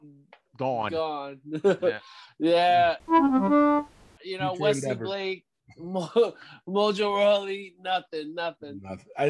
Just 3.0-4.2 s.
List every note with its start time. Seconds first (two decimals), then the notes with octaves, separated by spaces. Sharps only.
3.11 E4
3.20 C#4
3.29 C4
3.39 G3
3.48 D4